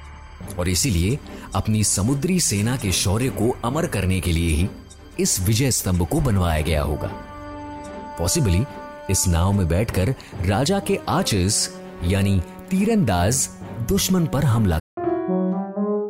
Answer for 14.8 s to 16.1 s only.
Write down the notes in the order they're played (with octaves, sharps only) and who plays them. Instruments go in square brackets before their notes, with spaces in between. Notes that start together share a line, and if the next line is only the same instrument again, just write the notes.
[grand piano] F4
E4 F#4
[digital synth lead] F#3
G3
G#3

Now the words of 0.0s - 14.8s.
और इसीलिए अपनी समुद्री सेना के शौर्य को अमर करने के लिए ही इस विजय स्तंभ को बनवाया गया होगा। पॉसिबली इस नाव में बैठकर राजा के आचर्स यानी तीरंदाज, दुश्मन पर हमला